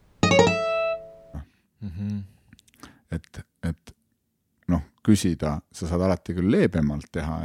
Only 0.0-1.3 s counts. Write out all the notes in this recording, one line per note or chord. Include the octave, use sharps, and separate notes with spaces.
D#5
C#5
A#4
E5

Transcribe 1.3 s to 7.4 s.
ju. Mhm. et, et noh, küsida, sa saad alati küll leebemalt teha,